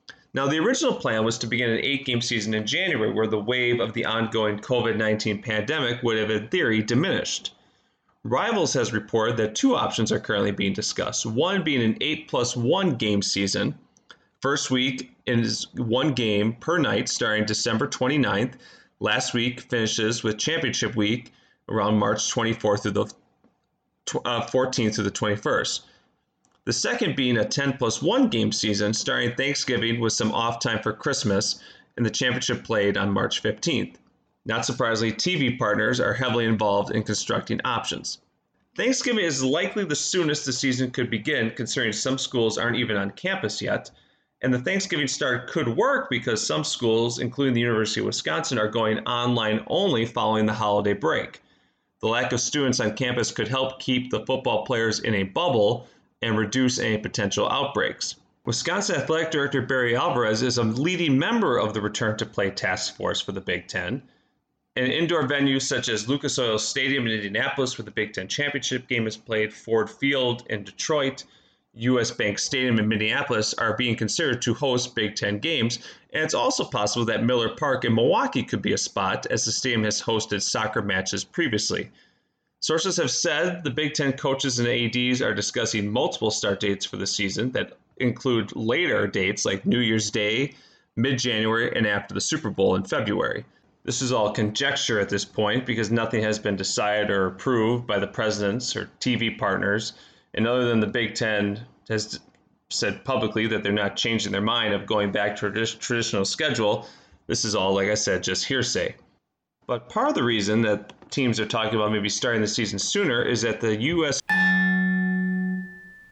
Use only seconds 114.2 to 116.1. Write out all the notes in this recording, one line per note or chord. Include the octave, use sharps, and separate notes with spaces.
F#3 G#5 A6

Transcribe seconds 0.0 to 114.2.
Now, the original plan was to begin an eight game season in January, where the wave of the ongoing COVID 19 pandemic would have, in theory, diminished. Rivals has reported that two options are currently being discussed one being an 8 plus 1 game season. First week is one game per night starting December 29th. Last week finishes with championship week around March 24th through the uh, 14th through the 21st. The second being a 10 plus 1 game season starting Thanksgiving with some off time for Christmas, and the championship played on March 15th. Not surprisingly, TV partners are heavily involved in constructing options. Thanksgiving is likely the soonest the season could begin, considering some schools aren't even on campus yet. And the Thanksgiving start could work because some schools, including the University of Wisconsin, are going online only following the holiday break. The lack of students on campus could help keep the football players in a bubble and reduce any potential outbreaks. Wisconsin Athletic Director Barry Alvarez is a leading member of the Return to Play Task Force for the Big Ten. And indoor venues such as Lucas Oil Stadium in Indianapolis, where the Big Ten championship game is played, Ford Field in Detroit, US Bank Stadium in Minneapolis are being considered to host Big Ten games. And it's also possible that Miller Park in Milwaukee could be a spot, as the stadium has hosted soccer matches previously. Sources have said the Big Ten coaches and ADs are discussing multiple start dates for the season that include later dates like New Year's Day, mid January, and after the Super Bowl in February. This is all conjecture at this point because nothing has been decided or approved by the presidents or TV partners. And other than the Big Ten has said publicly that they're not changing their mind of going back to a traditional schedule, this is all, like I said, just hearsay. But part of the reason that teams are talking about maybe starting the season sooner is that the U.S.